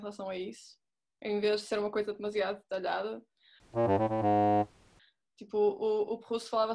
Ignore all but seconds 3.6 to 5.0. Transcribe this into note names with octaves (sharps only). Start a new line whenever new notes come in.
A#2
G2
A2
A2
G#2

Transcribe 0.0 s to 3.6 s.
relação a isso em vez de ser uma coisa demasiado detalhada.